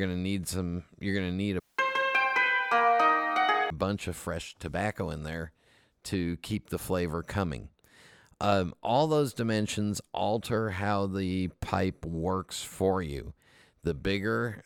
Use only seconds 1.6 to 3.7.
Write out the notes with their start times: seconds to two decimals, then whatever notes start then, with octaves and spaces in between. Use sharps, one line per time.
1.78 C5
1.95 C5
2.15 G5
2.36 B4
2.71 A#3
2.99 D#4
3.36 F#5
3.49 G#4